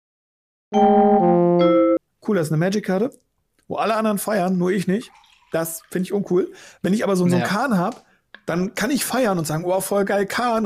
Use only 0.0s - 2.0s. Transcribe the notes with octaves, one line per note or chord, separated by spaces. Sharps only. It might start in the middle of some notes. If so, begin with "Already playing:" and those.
G#3 A3 G5
F3
E4 C5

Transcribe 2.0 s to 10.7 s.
cool, das ist eine Magic-Karte, wo alle anderen feiern, nur ich nicht. Das finde ich uncool. Wenn ich aber so, so einen ja. Kahn habe, dann kann ich feiern und sagen, oh, voll geil, Kahn.